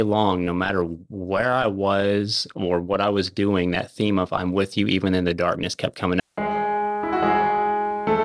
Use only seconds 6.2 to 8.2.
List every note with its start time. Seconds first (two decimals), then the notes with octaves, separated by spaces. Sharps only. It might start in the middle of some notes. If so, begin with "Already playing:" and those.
6.37 G#3 G#4
7.03 E4
7.13 F#4
7.22 G#3 G#4
8.07 A3 A4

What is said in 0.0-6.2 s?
long, no matter where I was or what I was doing, that theme of I'm with you even in the darkness kept coming